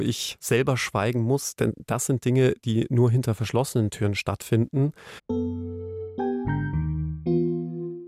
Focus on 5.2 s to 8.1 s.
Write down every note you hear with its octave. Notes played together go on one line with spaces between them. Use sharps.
F#2 B3 A4
B3 G4 G5 G#5
G#1 G#2 D3 A#5 G6
D#2 D#3
E3 B3 F4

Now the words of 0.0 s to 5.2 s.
ich selber schweigen muss, denn das sind Dinge, die nur hinter verschlossenen Türen stattfinden